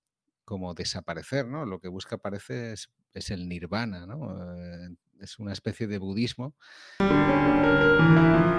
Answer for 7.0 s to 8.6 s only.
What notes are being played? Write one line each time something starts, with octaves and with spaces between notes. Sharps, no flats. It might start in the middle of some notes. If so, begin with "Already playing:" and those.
Already playing: G3
D3
C#4
D3
A#4
A#4
E3
E4
F3